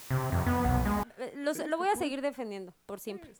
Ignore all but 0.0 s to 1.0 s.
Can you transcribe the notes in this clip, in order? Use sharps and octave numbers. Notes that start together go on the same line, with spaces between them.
C3
F2
B3
B1
G#3